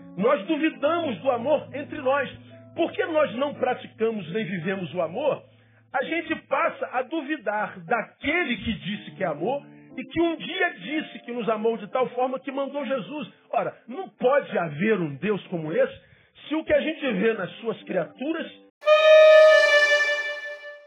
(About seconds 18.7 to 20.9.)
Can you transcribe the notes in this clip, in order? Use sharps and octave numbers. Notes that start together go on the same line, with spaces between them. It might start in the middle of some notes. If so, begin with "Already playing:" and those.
D5 D#5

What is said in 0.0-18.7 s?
Nós duvidamos do amor entre nós. Porque nós não praticamos nem vivemos o amor, a gente passa a duvidar daquele que disse que é amor e que um dia disse que nos amou de tal forma que mandou Jesus. Ora, não pode haver um Deus como esse se o que a gente vê nas suas criaturas